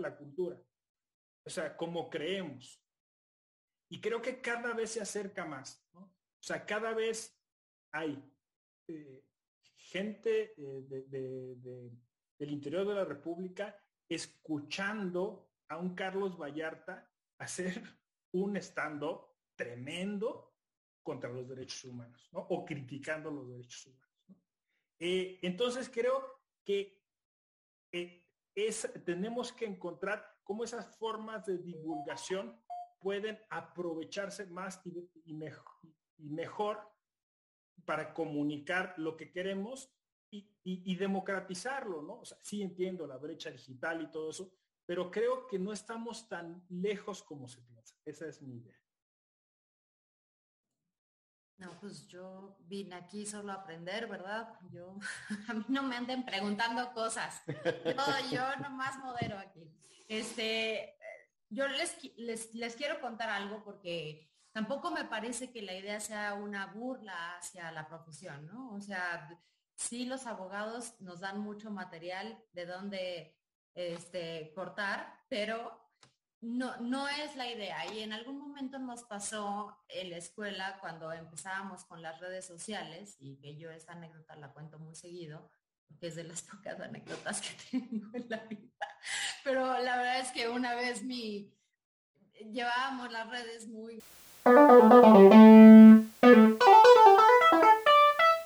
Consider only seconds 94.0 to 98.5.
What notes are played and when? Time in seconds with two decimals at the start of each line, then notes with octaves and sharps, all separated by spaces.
94.46 B3
94.56 D4
94.69 B3
94.79 A3
94.91 B3
95.03 A3
95.14 G3
95.31 A3
96.23 B3
96.33 A3
96.60 B4
96.67 G4
96.73 A4
96.84 B4
96.96 A4
97.06 G4
97.18 A4
97.29 B4
97.41 E5
97.52 E4
97.62 A4
97.86 D5
98.19 E5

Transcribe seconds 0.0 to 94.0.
la cultura, o sea, como creemos. Y creo que cada vez se acerca más. O sea, cada vez hay eh, gente eh, del interior de la República escuchando a un Carlos Vallarta hacer un estando tremendo contra los derechos humanos, ¿no? O criticando los derechos humanos. ¿no? Eh, entonces creo que eh, es, tenemos que encontrar cómo esas formas de divulgación pueden aprovecharse más y, mejor, y mejor para comunicar lo que queremos y, y, democratizarlo, ¿no? O sea, sí entiendo la brecha digital y todo eso, pero creo que no estamos tan lejos como se piensa. Esa es mi idea. No, pues yo vine aquí solo a aprender, ¿verdad? Yo, a mí no me anden preguntando cosas. Yo, nomás modero aquí. Este, yo les, les, les quiero contar algo porque tampoco me parece que la idea sea una burla hacia la profesión, ¿no? O sea, sí los abogados nos dan mucho material de dónde este, cortar, pero no, no es la idea. Y en algún momento nos pasó en la escuela cuando empezábamos con las redes sociales y que yo esta anécdota la cuento muy seguido, porque es de las pocas anécdotas que tengo en la vida. Pero la verdad es que una vez mi, llevábamos las redes muy,